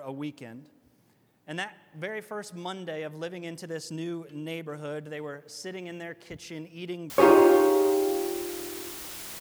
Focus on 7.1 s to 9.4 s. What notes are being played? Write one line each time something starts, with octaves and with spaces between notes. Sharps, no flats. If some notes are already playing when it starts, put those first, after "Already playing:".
D#4 F4 G4 G#4 C#5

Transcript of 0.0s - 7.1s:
a weekend. And that very first Monday of living into this new neighborhood, they were sitting in their kitchen eating